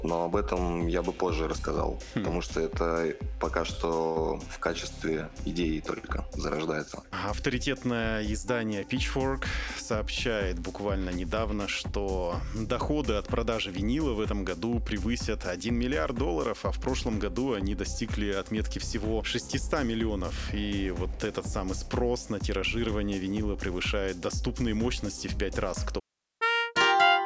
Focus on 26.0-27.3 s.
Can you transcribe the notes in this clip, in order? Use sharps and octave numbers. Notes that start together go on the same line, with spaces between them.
A#4
F4 G4 A#4
F5 B5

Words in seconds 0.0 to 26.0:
но об этом я бы позже рассказал, хм. потому что это пока что в качестве идеи только зарождается. Авторитетное издание Pitchfork сообщает буквально недавно, что доходы от продажи винила в этом году превысят 1 миллиард долларов, а в прошлом году они достигли отметки всего 600 миллионов. И вот этот самый спрос на тиражирование винила превышает доступные мощности в 5 раз, кто